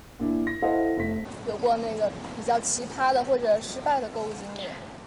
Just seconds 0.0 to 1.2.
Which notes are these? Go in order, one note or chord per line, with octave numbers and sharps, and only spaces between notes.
A#2 D4 E4
A#6
E4 A4 C5 D#5 F5 F#5
F1 A3 B6